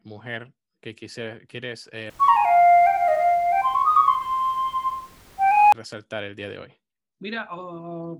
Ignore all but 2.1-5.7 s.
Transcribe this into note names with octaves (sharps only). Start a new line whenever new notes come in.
C#6
A#5
G#5
F5
G5
F5
D#5
F5
G5
C6
C#6
D#6
C#6
C6
C6
G5
G#5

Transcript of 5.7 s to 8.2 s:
resaltar el día de hoy? Mira, oh,